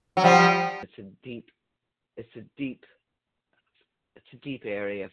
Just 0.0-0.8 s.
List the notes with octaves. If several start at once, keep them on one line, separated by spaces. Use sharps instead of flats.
F#3
F3 G3